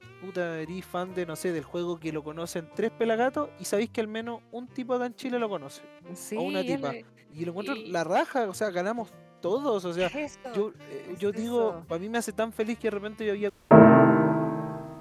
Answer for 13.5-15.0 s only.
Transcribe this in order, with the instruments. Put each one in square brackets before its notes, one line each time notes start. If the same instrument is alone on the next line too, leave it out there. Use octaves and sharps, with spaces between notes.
[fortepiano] C3 D#3 A3 E4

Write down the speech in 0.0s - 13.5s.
puta, eres fan de, no sé, del juego que lo conocen tres pelagatos y sabéis que al menos un tipo acá en Chile lo conoce. Sí, o una tipa. Y lo encuentro la raja, o sea, ganamos todos, o sea, yo, eh, yo digo, para mí me hace tan feliz que de repente yo había